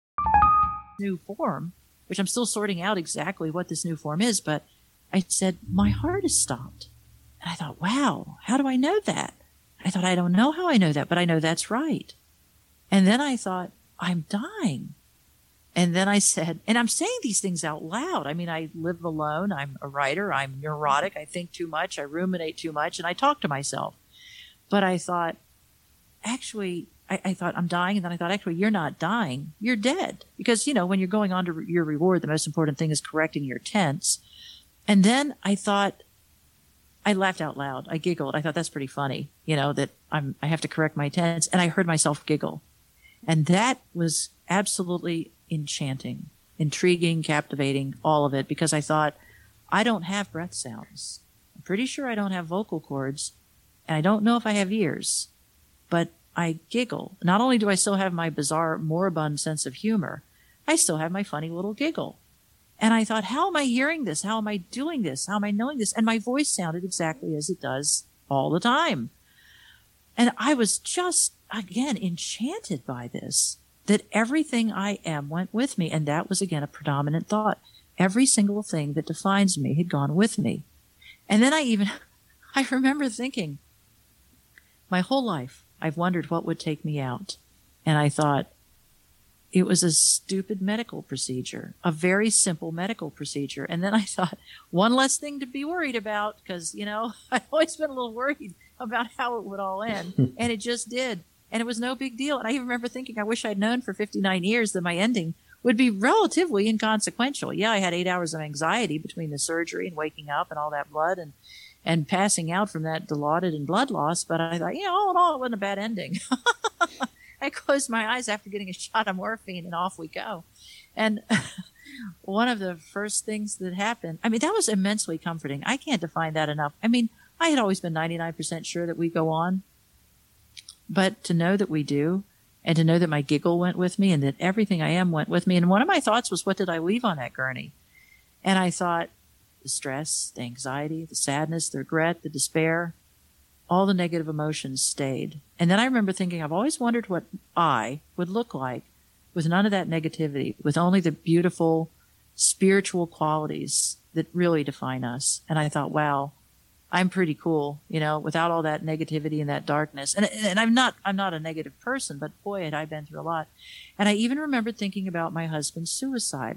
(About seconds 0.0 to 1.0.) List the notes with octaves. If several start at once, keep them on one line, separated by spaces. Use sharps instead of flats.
D6
A5
G#5
D#6